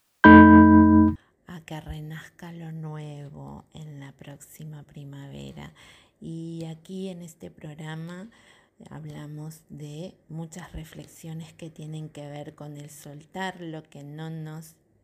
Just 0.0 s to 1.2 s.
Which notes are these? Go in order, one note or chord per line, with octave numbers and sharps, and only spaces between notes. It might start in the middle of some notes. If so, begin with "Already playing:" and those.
F2 A3 D#4 B5 G6